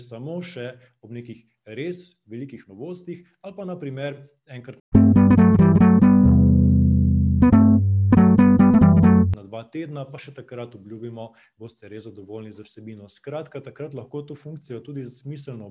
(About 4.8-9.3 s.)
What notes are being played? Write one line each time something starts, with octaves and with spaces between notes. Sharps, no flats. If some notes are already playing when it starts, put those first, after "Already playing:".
G2 A3 C4
G3 B3
B3
F#3 A3
F#3
E3 G3
G3
F#3 A3
G3 B3
E2 C3
B3
G2 A3 C4
B3
F#3 A3
G3 B3
G3 B3
A3
F#2 E3 G3
G3
F#3 A3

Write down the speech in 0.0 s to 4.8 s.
samo še ob nekih res velikih novostih, ali pa naprimer enkrat